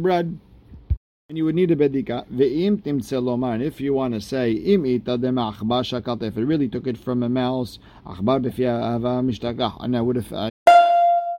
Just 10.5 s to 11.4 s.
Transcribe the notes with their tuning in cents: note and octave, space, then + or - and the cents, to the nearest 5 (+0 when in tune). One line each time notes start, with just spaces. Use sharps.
F5 -15